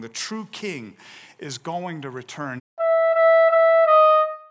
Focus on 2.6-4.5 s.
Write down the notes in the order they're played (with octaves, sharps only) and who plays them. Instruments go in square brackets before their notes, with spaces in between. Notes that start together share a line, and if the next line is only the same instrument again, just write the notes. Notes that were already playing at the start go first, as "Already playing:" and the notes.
[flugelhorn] E5
E5
E5
D#5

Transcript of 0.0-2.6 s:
The true king is going to return.